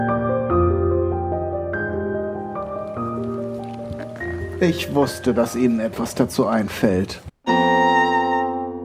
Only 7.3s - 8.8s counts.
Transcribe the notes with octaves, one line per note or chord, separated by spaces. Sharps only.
F2 B3 C4 A4 A#5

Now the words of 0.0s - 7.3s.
Ich wusste, dass Ihnen etwas dazu einfällt.